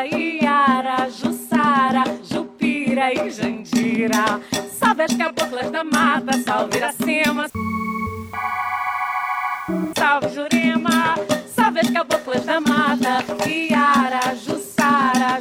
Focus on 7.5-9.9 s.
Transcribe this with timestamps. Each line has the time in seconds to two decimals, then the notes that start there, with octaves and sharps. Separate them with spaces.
7.55 F#2 A3 C#6
8.33 F#5 G#5 B5 C#6 D6
9.68 F#3 D#4 E4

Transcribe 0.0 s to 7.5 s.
Iara, Jussara, Jupira e Jandira, salve as caboclas da mata, salve Iracema,